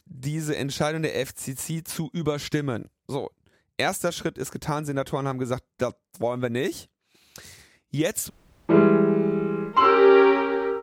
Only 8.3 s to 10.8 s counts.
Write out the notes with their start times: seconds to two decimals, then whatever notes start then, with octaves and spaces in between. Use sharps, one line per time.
8.69 E3 G3 G#3
9.77 C#4 G4 A#4 C6 E6 F#7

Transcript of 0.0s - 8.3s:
diese Entscheidung der FCC zu überstimmen. So, erster Schritt ist getan. Senatoren haben gesagt, das wollen wir nicht. Jetzt